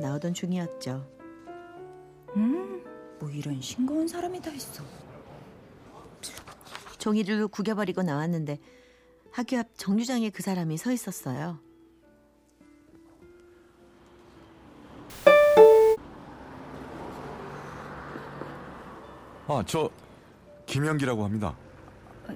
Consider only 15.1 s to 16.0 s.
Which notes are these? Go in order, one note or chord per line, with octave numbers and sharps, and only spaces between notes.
D5
A4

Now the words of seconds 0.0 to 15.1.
나오던 중이었죠. 뭐 이런 싱거운 사람이 다 있어. 종이를 구겨버리고 나왔는데 학교 앞 정류장에 그 사람이 서 있었어요.